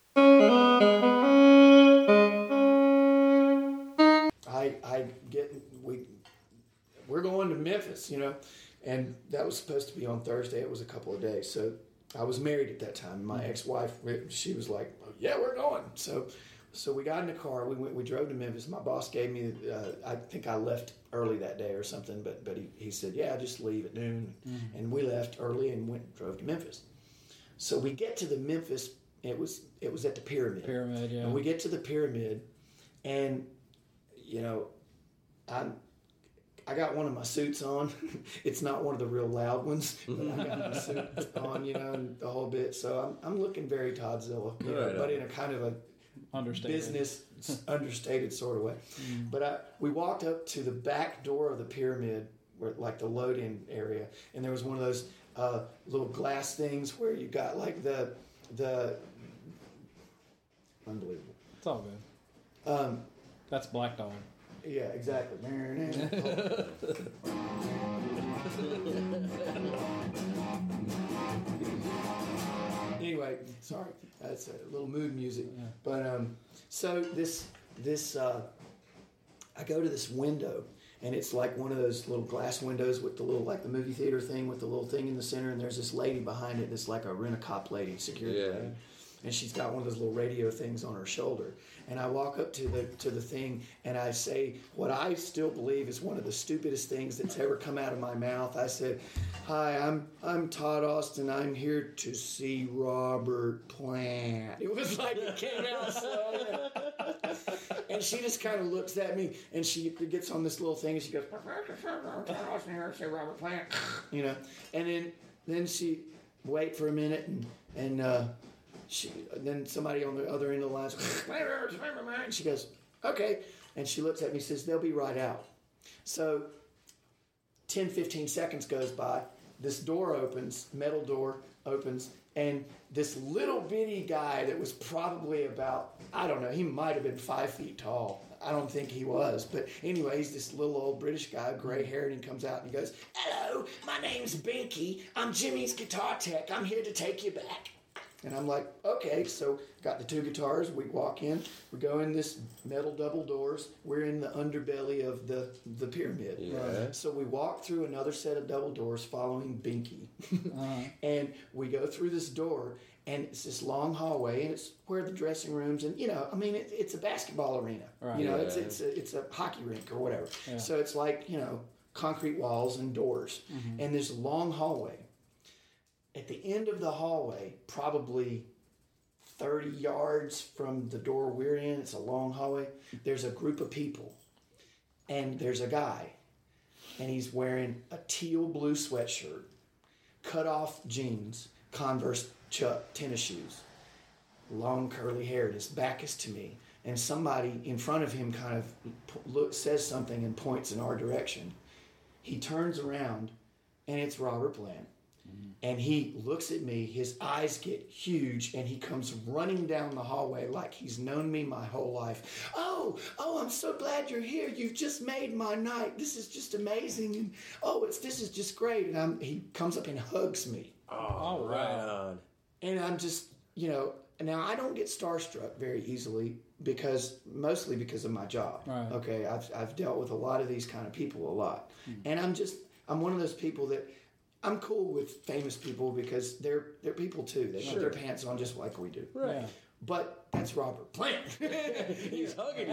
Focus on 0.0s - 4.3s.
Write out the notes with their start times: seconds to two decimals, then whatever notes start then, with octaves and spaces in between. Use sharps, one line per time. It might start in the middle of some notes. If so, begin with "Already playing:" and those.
0.17 C#4
0.40 G#3
0.49 B3
0.80 G#3
1.02 B3
1.23 C#4
2.08 G#3
2.50 C#4
3.99 D#4